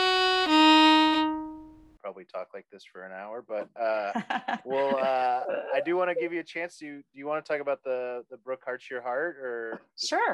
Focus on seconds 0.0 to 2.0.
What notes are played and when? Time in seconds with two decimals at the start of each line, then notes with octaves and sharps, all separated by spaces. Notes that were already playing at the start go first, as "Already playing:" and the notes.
Already playing: F#4
0.49 D#4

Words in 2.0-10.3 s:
probably talk like this for an hour. But uh, well, uh, I do want to give you a chance to. Do you want to talk about the the Brooke Hearts Your Heart, or Sure.